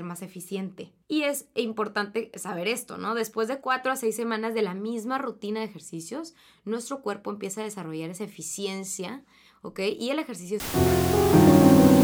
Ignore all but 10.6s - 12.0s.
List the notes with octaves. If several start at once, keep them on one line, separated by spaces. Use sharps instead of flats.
F2 C3 F3 F#4
F4
F#4
G#4
G4
G2 D#3 F#3 F4
C#4
C4
B3